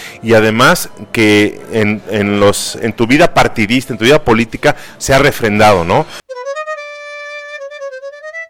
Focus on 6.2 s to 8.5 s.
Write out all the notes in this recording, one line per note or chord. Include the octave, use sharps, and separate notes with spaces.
C5
B4
C#5
D#5
D#5
D5
C#5
D5
C#5
C5
C#5
D5
D#5
E5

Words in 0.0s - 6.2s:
Y además que en, en, los, en tu vida partidista, en tu vida política, se ha refrendado, ¿no?